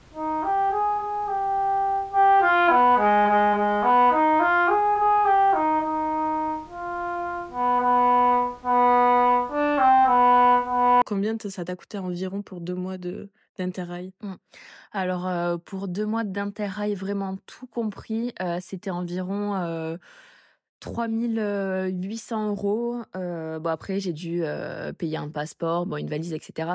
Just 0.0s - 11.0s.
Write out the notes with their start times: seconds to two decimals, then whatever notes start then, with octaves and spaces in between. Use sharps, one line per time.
0.14 D#4
0.43 G4
0.72 G#4
1.00 G#4
1.28 G4
2.13 G4
2.42 F4
2.70 B3
2.98 G#3
3.27 G#3
3.55 G#3
3.83 B3
4.12 D#4
4.40 F4
4.68 G#4
4.97 G#4
5.25 G4
5.54 D#4
5.82 D#4
6.67 F4
7.52 B3
7.80 B3
8.66 B3
9.51 D4
9.79 C4
10.07 B3
10.64 B3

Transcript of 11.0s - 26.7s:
Combien ça t'a coûté environ pour deux mois de d'interrail? Mmh. Alors euh, pour deux mois d'interrail, vraiment tout compris, euh, c'était environ euh, 3800 euros. Euh, bon après j'ai dû euh, payer un passeport, bon une valise, etc.